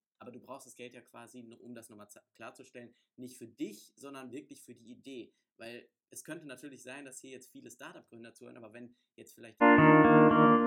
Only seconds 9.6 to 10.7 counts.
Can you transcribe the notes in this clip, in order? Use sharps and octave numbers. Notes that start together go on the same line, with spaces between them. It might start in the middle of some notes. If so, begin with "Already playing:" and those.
Already playing: A#3 D4 F4
D#3
A#3
A#3